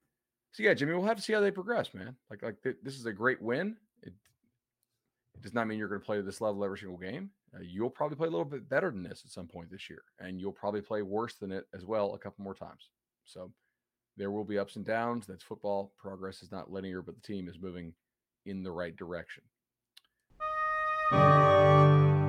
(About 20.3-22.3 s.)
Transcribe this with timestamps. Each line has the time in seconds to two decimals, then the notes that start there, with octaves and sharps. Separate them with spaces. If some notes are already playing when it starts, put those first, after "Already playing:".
20.41 D#5
21.12 G2 D3 G4 D5 C#6